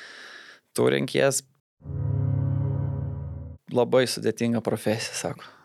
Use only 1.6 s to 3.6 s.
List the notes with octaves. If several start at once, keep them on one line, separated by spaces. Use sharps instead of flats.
E2 G#2 C#3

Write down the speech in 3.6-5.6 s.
labai sudėtingą profesiją, sako.